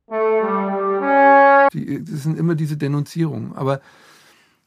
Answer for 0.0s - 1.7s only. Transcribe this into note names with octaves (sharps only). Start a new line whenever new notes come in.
A3
G3
G3
C#4